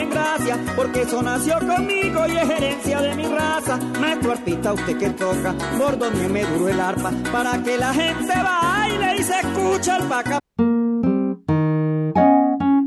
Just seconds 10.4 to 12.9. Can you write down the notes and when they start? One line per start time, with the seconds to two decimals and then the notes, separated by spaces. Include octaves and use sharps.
10.58 A#3
11.03 G3 C4
11.48 D#3
12.15 B3 C#4 C#5 D#5 F#5 G#5
12.60 C#4